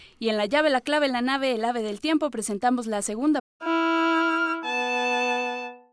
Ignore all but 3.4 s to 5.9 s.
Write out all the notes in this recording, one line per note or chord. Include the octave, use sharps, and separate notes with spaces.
E4 F6
B3 A5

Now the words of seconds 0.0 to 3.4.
Y en la llave, la clave, la nave, el ave del tiempo presentamos la segunda